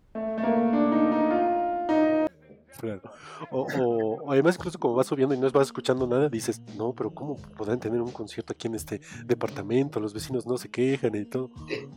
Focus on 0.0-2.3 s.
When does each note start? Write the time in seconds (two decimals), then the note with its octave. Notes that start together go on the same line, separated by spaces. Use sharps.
0.15 A3
0.38 A3
0.43 A#3
0.73 D4
0.92 D#4
1.12 D#4
1.31 F4
1.89 D#4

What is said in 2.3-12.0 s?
Claro. O, o, además, incluso como vas subiendo y no vas escuchando nada, dices, no, pero ¿cómo podrán tener un concierto aquí en este departamento? Los vecinos no se quejan y todo.